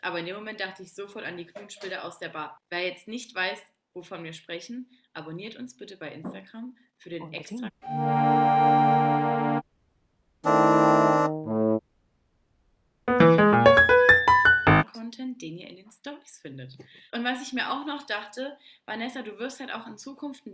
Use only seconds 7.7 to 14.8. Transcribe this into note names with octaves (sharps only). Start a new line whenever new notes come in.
D3 A#3 G5
D#3 A3 C4 D4 E4
A2
B3
E3
G#3
A#2
C#5
G#6
B4
A6
B5
F#6
G#1